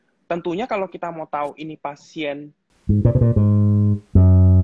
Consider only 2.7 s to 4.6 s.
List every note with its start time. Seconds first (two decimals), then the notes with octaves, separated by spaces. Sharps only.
2.89 G#2
3.05 A#2
3.15 B2
3.21 A#2
3.36 G#2
4.15 F#2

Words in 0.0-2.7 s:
tentunya kalau kita mau tahu ini pasien